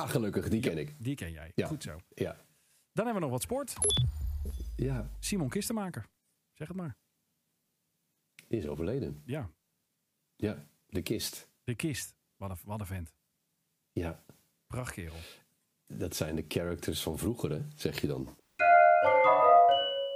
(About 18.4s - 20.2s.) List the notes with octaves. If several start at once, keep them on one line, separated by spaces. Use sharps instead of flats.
D#5 F5 F6 F#6 C7 D#7
C5 C#5 A5 D6 C7
D#5 E5 F#5 B5 C#6 D#6
B4 F5
C#5 F#7